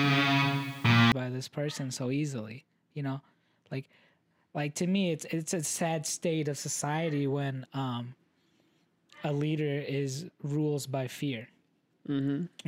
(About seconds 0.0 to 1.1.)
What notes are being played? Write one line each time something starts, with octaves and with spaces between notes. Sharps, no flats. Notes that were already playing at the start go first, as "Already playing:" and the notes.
Already playing: C#3
A#2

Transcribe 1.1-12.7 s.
by this person so easily? You know, like, like to me, it's it's a sad state of society when um, a leader is rules by fear. Mm-hmm.